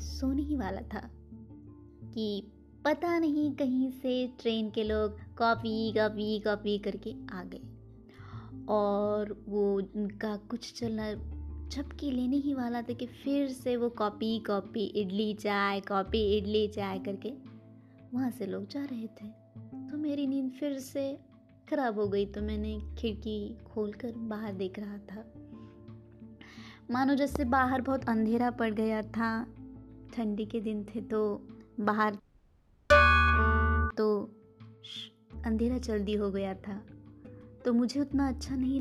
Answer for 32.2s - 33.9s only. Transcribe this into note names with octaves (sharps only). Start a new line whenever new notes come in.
D#2 D5 G#5 C#6 D6 F#6
A3